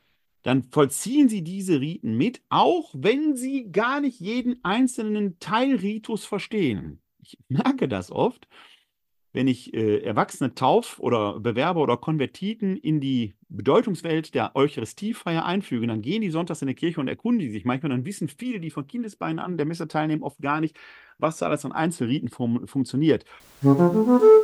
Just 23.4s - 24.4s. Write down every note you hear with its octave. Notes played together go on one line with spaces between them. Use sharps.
C#3
F3
A3
B3
A4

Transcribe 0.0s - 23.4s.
dann vollziehen sie diese Riten mit, auch wenn sie gar nicht jeden einzelnen Teilritus verstehen. Ich merke das oft, wenn ich äh, Erwachsene Tauf- oder Bewerber oder Konvertiten in die Bedeutungswelt der Eucharistiefeier einfüge, dann gehen die sonntags in die Kirche und erkundigen sich. Manchmal dann wissen viele, die von Kindesbeinen an der Messe teilnehmen, oft gar nicht, was da alles an Einzelriten fun funktioniert.